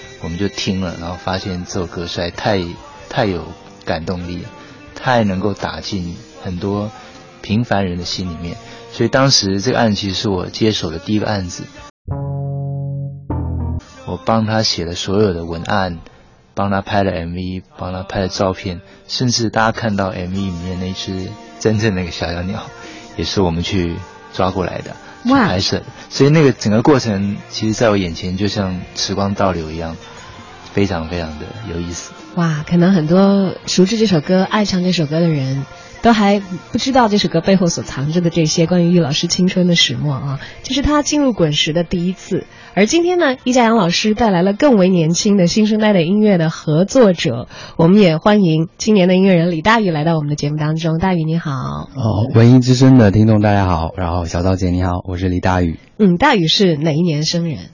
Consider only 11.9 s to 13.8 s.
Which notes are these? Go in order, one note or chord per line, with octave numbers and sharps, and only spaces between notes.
F#2 C#3
E2 B2 D4
A#3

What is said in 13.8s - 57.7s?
我帮他写了所有的文案，帮他拍了 MV，帮他拍了照片，甚至大家看到 MV 里面那只 真正那个小小鸟，也是我们去抓过来的。拍摄，所以那个整个过程，其实在我眼前就像时光倒流一样，非常非常的有意思。哇，可能很多熟知这首歌、爱唱这首歌的人。都还不知道这首歌背后所藏着的这些关于易老师青春的始末啊，这是他进入滚石的第一次。而今天呢，易家扬老师带来了更为年轻的新生代的音乐的合作者，我们也欢迎青年的音乐人李大宇来到我们的节目当中。大宇你好，哦，文艺之声的听众大家好，然后小刀姐你好，我是李大宇。嗯，大宇是哪一年生人？